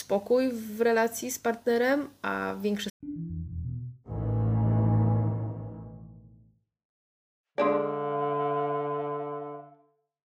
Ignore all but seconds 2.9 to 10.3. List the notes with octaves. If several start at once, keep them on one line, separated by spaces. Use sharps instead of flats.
D4
E3
F2
E1
B2
A1 D#2 B2 D#3 E3
D3 G#3 D4 D5 F5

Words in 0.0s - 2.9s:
spokój w relacji z partnerem, a większy